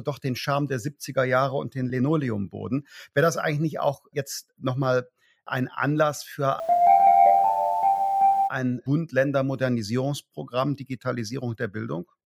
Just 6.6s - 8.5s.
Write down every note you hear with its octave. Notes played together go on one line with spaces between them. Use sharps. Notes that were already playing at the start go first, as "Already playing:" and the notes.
Already playing: E5
F5
G5
G5
F5
D5
A5
G5
G5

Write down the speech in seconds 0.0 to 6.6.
doch den Charme der 70er Jahre und den Linoleumboden. Wäre das eigentlich nicht auch jetzt nochmal ein Anlass für